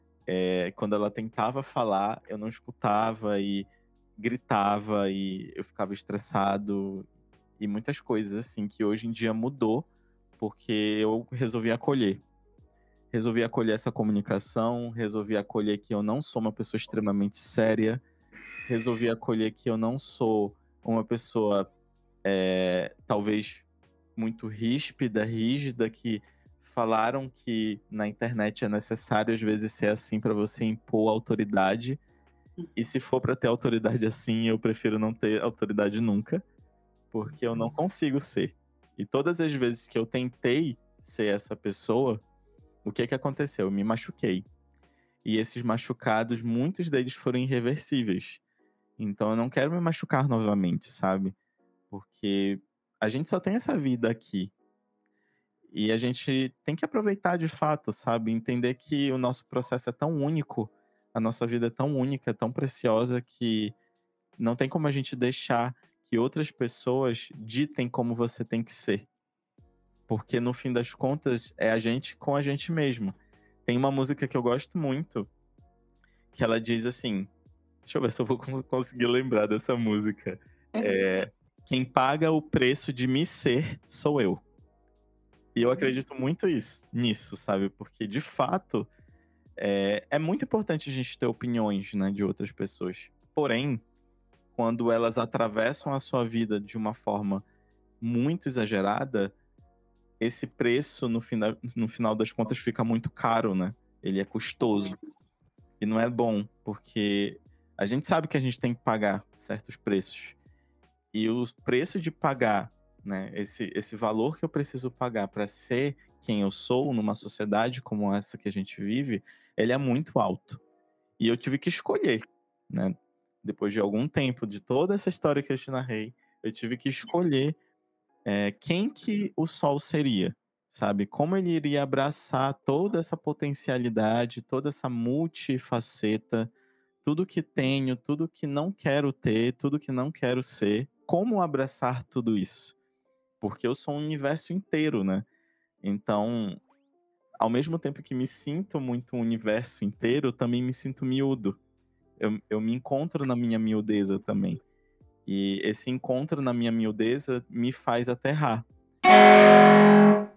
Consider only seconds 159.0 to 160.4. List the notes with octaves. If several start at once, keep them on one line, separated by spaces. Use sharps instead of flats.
G#3 F#4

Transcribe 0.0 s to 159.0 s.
é, quando ela tentava falar, eu não escutava e gritava e eu ficava estressado e muitas coisas assim que hoje em dia mudou porque eu resolvi acolher. Resolvi acolher essa comunicação, resolvi acolher que eu não sou uma pessoa extremamente séria, resolvi acolher que eu não sou uma pessoa é, talvez muito ríspida, rígida, que falaram que na internet é necessário às vezes ser assim para você impor autoridade e se for para ter autoridade assim, eu prefiro não ter autoridade nunca, porque eu não consigo ser. E todas as vezes que eu tentei ser essa pessoa, o que que aconteceu? Eu me machuquei. E esses machucados, muitos deles foram irreversíveis. Então eu não quero me machucar novamente, sabe? Porque a gente só tem essa vida aqui. E a gente tem que aproveitar de fato, sabe? Entender que o nosso processo é tão único a nossa vida é tão única, tão preciosa que não tem como a gente deixar que outras pessoas ditem como você tem que ser. Porque no fim das contas é a gente com a gente mesmo. Tem uma música que eu gosto muito que ela diz assim: Deixa eu ver se eu vou conseguir lembrar dessa música. É, Quem paga o preço de me ser sou eu. E eu acredito muito isso, nisso, sabe? Porque de fato é, é muito importante a gente ter opiniões né, de outras pessoas. Porém, quando elas atravessam a sua vida de uma forma muito exagerada, esse preço, no final, no final das contas, fica muito caro, né? Ele é custoso. E não é bom, porque a gente sabe que a gente tem que pagar certos preços. E o preço de pagar, né, esse, esse valor que eu preciso pagar para ser quem eu sou numa sociedade como essa que a gente vive, ele é muito alto. E eu tive que escolher, né? Depois de algum tempo, de toda essa história que eu te narrei, eu tive que escolher é, quem que o sol seria, sabe? Como ele iria abraçar toda essa potencialidade, toda essa multifaceta, tudo que tenho, tudo que não quero ter, tudo que não quero ser. Como abraçar tudo isso? Porque eu sou um universo inteiro, né? Então, ao mesmo tempo que me sinto muito o universo inteiro, também me sinto miúdo. Eu, eu me encontro na minha miudeza também. E esse encontro na minha miudeza me faz aterrar.